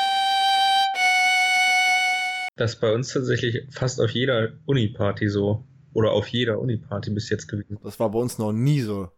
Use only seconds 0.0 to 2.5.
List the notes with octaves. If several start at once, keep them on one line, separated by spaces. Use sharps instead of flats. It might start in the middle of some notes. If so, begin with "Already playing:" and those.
Already playing: G5
F#5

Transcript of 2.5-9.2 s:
Das ist bei uns tatsächlich fast auf jeder Uni-Party so. Oder auf jeder Uni-Party bis jetzt gewesen. Das war bei uns noch nie so.